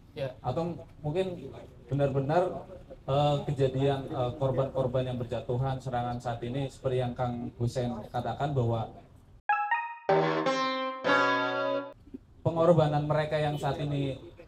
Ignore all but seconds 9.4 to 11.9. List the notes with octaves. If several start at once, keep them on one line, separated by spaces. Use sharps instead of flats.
G#5 E6
A#5 D#6
D#2 D4 D#4 G4
C4
B2 C#4 C#5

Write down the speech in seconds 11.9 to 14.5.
pengorbanan mereka yang saat ini